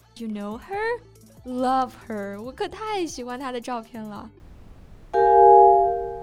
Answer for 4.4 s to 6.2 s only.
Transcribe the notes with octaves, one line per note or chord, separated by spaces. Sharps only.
G4 A#4 F5 G#5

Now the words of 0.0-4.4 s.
You know her? Love her，我可太喜欢她的照片了。